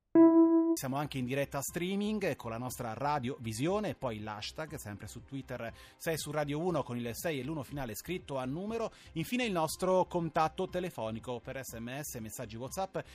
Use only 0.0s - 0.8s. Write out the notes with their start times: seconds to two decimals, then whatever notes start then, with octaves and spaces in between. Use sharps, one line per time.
0.15 E4